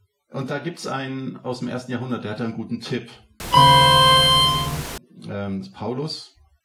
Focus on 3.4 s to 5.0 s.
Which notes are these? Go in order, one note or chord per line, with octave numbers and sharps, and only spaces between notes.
D#2 C#3 C5 B5 C6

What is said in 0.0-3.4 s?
und da gibt's einen aus dem ersten Jahrhundert, der hat einen guten Tipp.